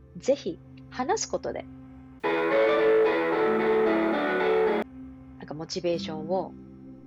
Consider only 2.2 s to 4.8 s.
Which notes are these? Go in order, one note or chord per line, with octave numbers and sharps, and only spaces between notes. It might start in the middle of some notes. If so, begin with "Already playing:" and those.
E3 G#4 B4
A4 C#5
E3 D5
A4 C#5
E3 G#4 B4
F#4 A4
A2
F#4 A4
F#3 E4 G#4
D4 F#4
F#3
F#4 A4
A2 G#4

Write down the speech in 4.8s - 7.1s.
なんかモチベーションを